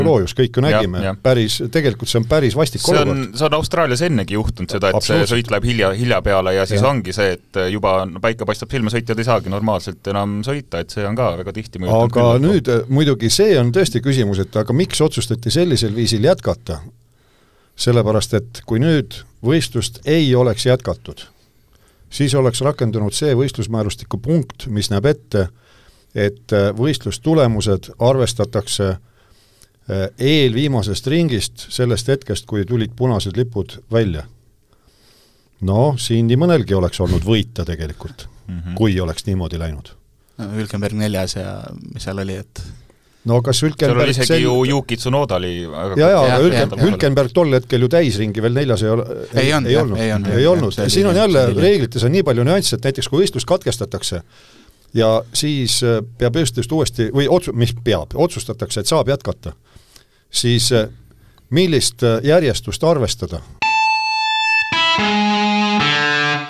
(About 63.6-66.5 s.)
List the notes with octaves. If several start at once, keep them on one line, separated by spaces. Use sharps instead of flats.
A5
E4
G#3
D3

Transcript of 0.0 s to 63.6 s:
ju loojus, kõik ju nägime, päris, tegelikult see on päris vastik see olukord. see on Austraalias ennegi juhtunud seda, et see sõit läheb hilja, hilja peale ja siis ja. ongi see, et juba no, päike paistab silma, sõitjad ei saagi normaalselt enam sõita, et see on ka väga tihti aga küll, nüüd äh, muidugi see on tõesti küsimus, et aga miks otsustati sellisel viisil jätkata? sellepärast, et kui nüüd võistlust ei oleks jätkatud, siis oleks rakendunud see võistlusmäärustiku punkt, mis näeb ette, et äh, võistlustulemused arvestatakse äh, eelviimasest ringist, sellest hetkest, kui tulid punased lipud välja. no siin nii mõnelgi oleks olnud võita tegelikult mm. -hmm. kui oleks niimoodi läinud. Hülkenberg neljas ja mis seal oli, et no kas seal oli Hülkenberg isegi sel... ju Yuki Tsunoda oli väga ja, ja, aga Hülken. Hülkenberg tol hetkel ju täisringi veel neljas ei ole, Ei ei olnud, ei olnud, ei olnud. siin on jälle, reeglites on nii palju nüansse, et näiteks kui võistlus katkestatakse ja siis äh, peab võistlust uuesti, või otsu-, mis peab, otsustatakse, et saab jätkata, siis äh, millist äh, järjestust arvestada?